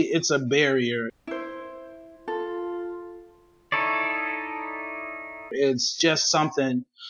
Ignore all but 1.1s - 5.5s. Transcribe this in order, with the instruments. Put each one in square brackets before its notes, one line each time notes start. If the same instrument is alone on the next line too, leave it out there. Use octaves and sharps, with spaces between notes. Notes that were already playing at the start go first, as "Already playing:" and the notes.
[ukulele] E4 C5
[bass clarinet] F4 [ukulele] A4
[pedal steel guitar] D#4 E4 A4 C#5 D5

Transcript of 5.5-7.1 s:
It's just something